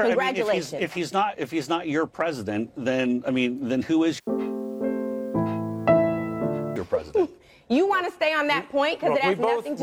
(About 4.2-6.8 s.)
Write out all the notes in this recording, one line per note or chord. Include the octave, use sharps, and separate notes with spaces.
A3 C4 G4 C5
A3 C4 G4 C5
A2 E3 A3 E4
A2 E3 A3 E4 E5
D3 A3 D4 F4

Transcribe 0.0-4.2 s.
I mean, if Congratulations. he's, if he's not, if he's not your president, then I mean, then who is